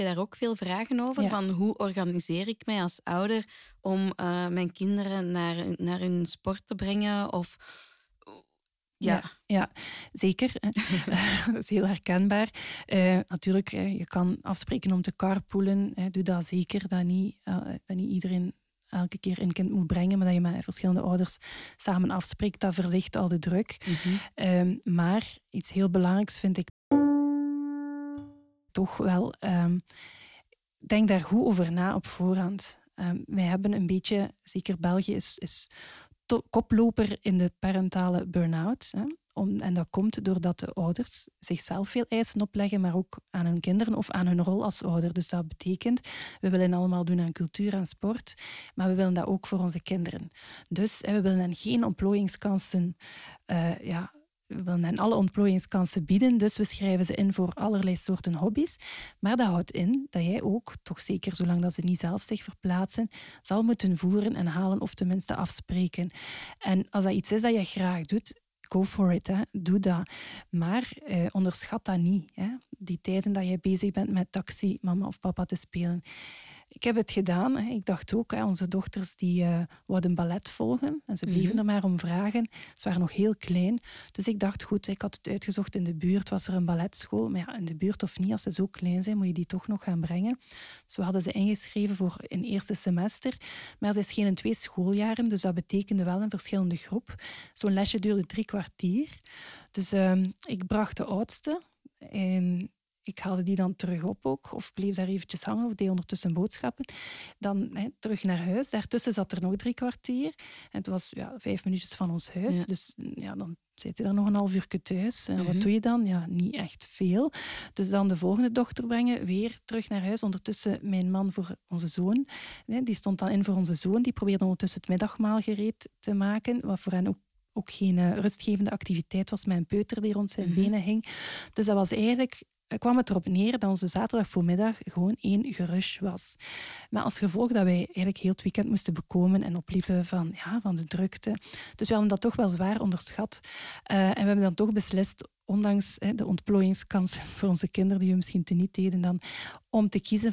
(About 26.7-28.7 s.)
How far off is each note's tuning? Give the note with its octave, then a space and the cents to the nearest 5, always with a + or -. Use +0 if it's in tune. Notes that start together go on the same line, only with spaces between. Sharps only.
D4 -35